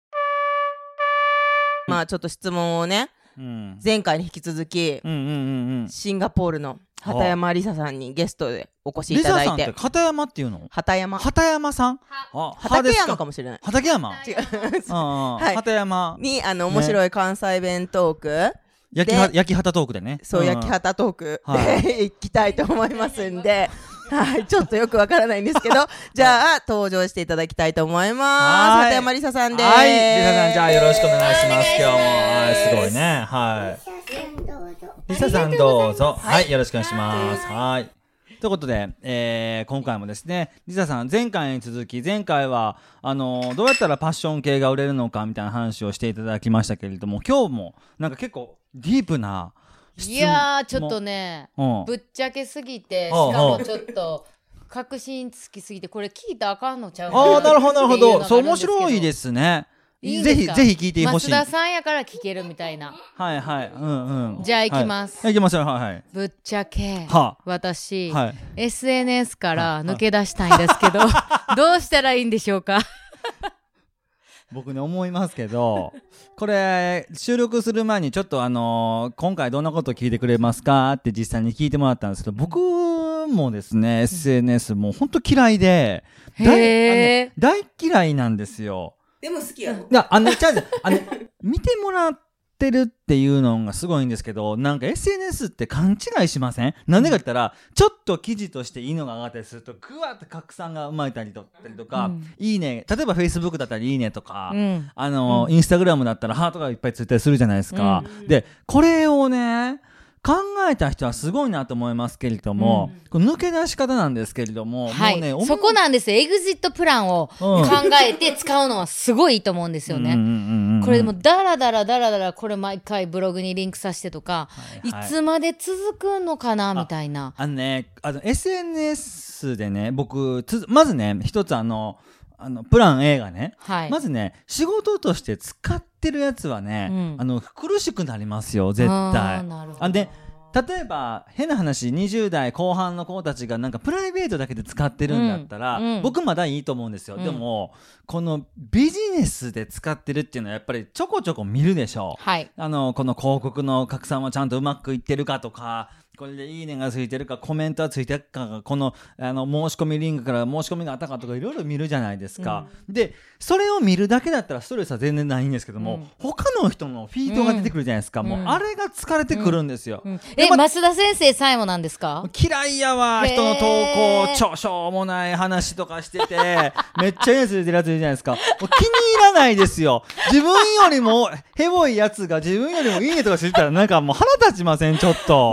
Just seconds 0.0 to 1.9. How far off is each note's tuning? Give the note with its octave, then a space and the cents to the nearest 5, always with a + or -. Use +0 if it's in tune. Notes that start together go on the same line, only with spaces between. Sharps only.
D5 -35
D5 -20